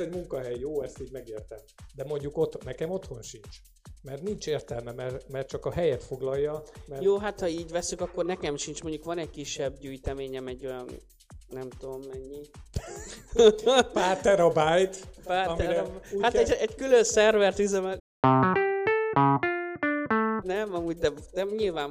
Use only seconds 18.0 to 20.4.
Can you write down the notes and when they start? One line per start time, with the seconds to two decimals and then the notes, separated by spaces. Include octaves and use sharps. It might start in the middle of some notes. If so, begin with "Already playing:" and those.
18.24 C3
18.43 F#3
18.56 G4
18.87 A4
19.16 C#3
19.43 F4
19.83 D4
20.11 A3